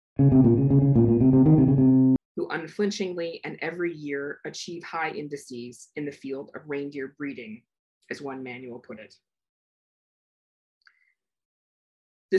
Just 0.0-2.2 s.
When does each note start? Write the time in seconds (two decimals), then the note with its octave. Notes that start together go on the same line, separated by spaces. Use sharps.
0.19 C#3
0.32 C3
0.44 A#2
0.58 C#3
0.70 C#3
0.82 C#3
0.96 A#2
1.08 A#2
1.21 C3
1.33 C3
1.46 D#3
1.58 C3
1.68 C#3
1.78 C3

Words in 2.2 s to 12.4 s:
who unflinchingly and every year achieve high indices in the field of reindeer breeding, as one manual put it. The